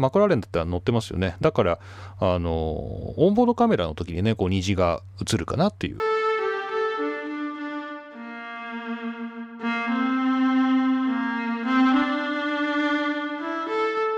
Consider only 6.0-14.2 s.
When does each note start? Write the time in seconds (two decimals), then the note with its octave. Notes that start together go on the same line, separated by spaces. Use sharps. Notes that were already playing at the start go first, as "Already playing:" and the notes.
Already playing: A4
6.41 G4
6.71 A4
7.00 D4
7.28 D4
7.58 D4
8.16 A#3
9.61 A#3
9.90 C4
11.07 A#3
11.66 C4
11.94 D4
13.39 E4
13.69 A4